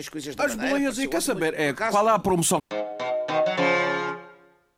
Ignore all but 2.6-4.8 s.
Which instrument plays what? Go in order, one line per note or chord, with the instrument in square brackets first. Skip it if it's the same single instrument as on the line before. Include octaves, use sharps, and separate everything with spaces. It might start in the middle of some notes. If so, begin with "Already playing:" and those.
[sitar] G#2
B2
B2 D#3
F#3
C#3 F3